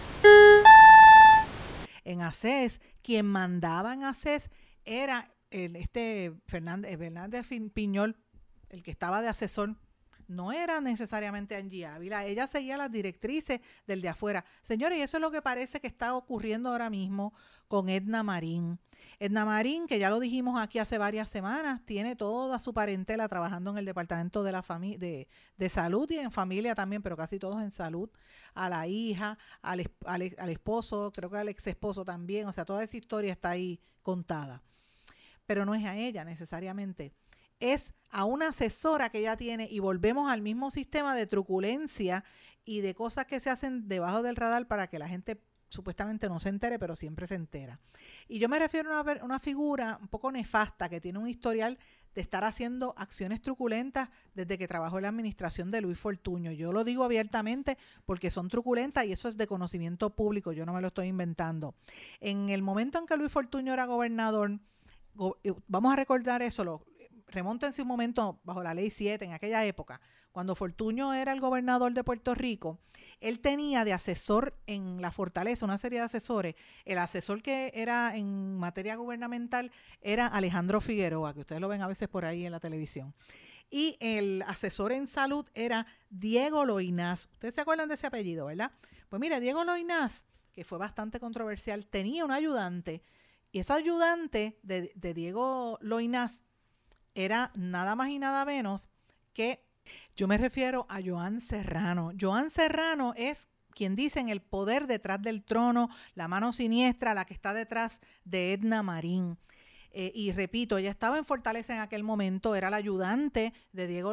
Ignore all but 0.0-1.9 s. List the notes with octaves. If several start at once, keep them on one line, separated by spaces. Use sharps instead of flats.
G#4
A5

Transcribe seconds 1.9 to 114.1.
En ACES, quien mandaba en ACES era el, este Fernández, Fernández Piñol, el que estaba de asesor no era necesariamente Angie Ávila, ella seguía las directrices del de afuera. Señores, y eso es lo que parece que está ocurriendo ahora mismo con Edna Marín. Edna Marín, que ya lo dijimos aquí hace varias semanas, tiene toda su parentela trabajando en el Departamento de, la de, de Salud y en familia también, pero casi todos en salud, a la hija, al, al esposo, creo que al ex esposo también, o sea, toda esa historia está ahí contada. Pero no es a ella necesariamente es a una asesora que ella tiene y volvemos al mismo sistema de truculencia y de cosas que se hacen debajo del radar para que la gente supuestamente no se entere, pero siempre se entera. Y yo me refiero a una, una figura un poco nefasta que tiene un historial de estar haciendo acciones truculentas desde que trabajó en la administración de Luis Fortuño. Yo lo digo abiertamente porque son truculentas y eso es de conocimiento público, yo no me lo estoy inventando. En el momento en que Luis Fortuño era gobernador, eh, vamos a recordar eso, lo, remóntense un momento bajo la ley 7 en aquella época, cuando Fortuño era el gobernador de Puerto Rico, él tenía de asesor en la fortaleza una serie de asesores. El asesor que era en materia gubernamental era Alejandro Figueroa, que ustedes lo ven a veces por ahí en la televisión. Y el asesor en salud era Diego Loinás. Ustedes se acuerdan de ese apellido, ¿verdad? Pues mire, Diego Loinás, que fue bastante controversial, tenía un ayudante. Y ese ayudante de, de Diego Loinás era nada más y nada menos que yo me refiero a Joan Serrano. Joan Serrano es quien dice en el poder detrás del trono, la mano siniestra, la que está detrás de Edna Marín. Eh, y repito, ella estaba en Fortaleza en aquel momento, era la ayudante de Diego